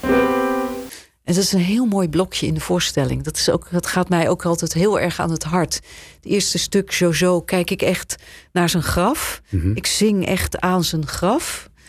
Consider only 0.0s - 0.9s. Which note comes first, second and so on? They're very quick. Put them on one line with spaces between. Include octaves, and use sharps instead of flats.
C4 B3 G4 B4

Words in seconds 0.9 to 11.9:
En dat is een heel mooi blokje in de voorstelling. Dat, is ook, dat gaat mij ook altijd heel erg aan het hart. Het eerste stuk, Jojo, kijk ik echt naar zijn graf. Mhm. Ik zing echt aan zijn graf.